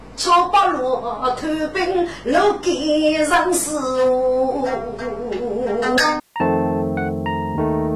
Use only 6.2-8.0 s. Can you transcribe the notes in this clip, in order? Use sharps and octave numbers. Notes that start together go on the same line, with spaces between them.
A#5
F2 D#3 A3 C4 A5
F#5
A#5
D#2 D#3 A3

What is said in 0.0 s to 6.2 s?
超八路投奔老给人事。